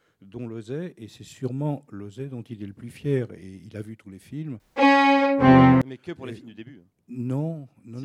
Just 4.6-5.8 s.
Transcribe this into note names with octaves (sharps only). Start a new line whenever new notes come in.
C#4
E2 C3 F3 C4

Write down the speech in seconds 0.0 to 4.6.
dont Lozay, et c'est sûrement Lozay dont il est le plus fier. Et il a vu tous les films.